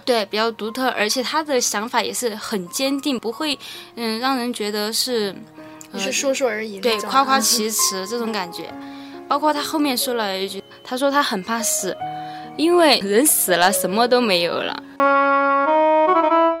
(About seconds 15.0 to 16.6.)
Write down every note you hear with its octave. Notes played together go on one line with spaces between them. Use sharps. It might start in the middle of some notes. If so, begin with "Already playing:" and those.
Already playing: C#4
D#4
F#4
E4
D#4
E4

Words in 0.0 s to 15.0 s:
对，比较独特，而且他的想法也是很坚定，不会，嗯，让人觉得是，是说说而已，对，夸夸其词这种感觉。包括他后面说了一句，他说他很怕死，因为人死了什么都没有了。